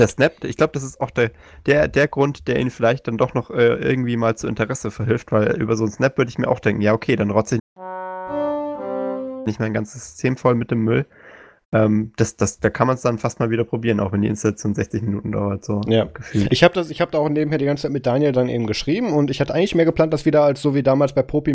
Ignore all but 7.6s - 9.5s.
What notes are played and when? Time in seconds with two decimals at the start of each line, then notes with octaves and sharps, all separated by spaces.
7.78 F#3
8.29 D4
8.79 G3 C4